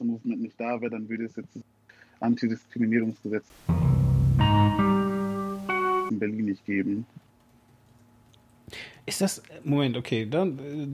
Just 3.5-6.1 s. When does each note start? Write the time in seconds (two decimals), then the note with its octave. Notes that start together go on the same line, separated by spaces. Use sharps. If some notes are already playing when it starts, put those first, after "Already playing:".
3.69 E2 D#3 F3
3.81 F#1 C2 E3
4.39 G#2 D#4 A#5
4.79 G3 G4
5.69 F#4 F#5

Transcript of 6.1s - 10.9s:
in Berlin nicht geben. Ist das, Moment, okay, dann,